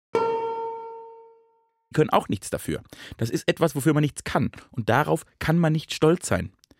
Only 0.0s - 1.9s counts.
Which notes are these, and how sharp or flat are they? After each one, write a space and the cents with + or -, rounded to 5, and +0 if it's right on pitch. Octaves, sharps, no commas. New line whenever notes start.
A#4 -40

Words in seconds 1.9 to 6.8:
können auch nichts dafür. Das ist etwas, wofür man nichts kann. Und darauf kann man nicht stolz sein.